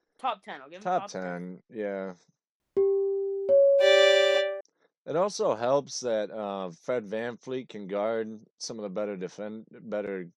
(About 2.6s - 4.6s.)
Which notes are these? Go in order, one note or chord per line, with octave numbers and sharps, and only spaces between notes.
G4
C#5
G4 D5